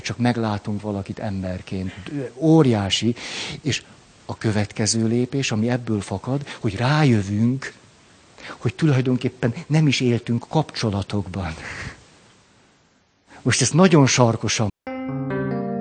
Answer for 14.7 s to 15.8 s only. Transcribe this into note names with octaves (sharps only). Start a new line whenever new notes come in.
C4
C#3
G3
A#3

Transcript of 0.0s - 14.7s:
csak meglátunk valakit emberként. Óriási. És a következő lépés, ami ebből fakad, hogy rájövünk, hogy tulajdonképpen nem is éltünk kapcsolatokban. Most ezt nagyon sarkosan